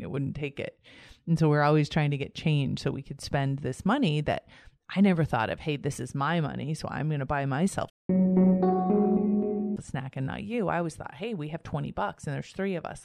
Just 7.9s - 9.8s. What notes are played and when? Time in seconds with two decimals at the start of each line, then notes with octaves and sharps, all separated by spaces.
8.09 F#3
8.37 F#3
8.63 F#4
8.90 G#3
9.17 G#3
9.42 G#3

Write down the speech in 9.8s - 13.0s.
a snack and not you. I always thought, hey, we have 20 bucks and there's three of us.